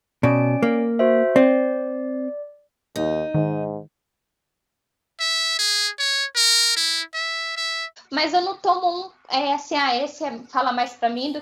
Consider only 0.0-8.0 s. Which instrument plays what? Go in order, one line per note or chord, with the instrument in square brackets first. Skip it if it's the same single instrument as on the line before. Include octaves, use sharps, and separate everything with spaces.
[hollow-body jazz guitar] B2 [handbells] C#4 D5 D7
[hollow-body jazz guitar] A#3
[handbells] F#4 C5 E5
[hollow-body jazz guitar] C4 [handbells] D5
[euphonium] D#2 [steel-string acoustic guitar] D#4
[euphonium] G#2 [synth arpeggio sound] D#3
[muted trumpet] E5
G#4
C#5
A#4
E4
E5
E5